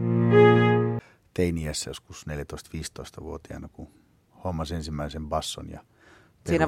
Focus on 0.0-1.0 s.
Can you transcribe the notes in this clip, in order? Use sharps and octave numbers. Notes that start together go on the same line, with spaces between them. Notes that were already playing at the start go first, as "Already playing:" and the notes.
Already playing: A#2 F3
G#4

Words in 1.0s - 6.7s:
teiniässä joskus 14-15-vuotiaana, kun hommasin ensimmäisen basson ja Siinä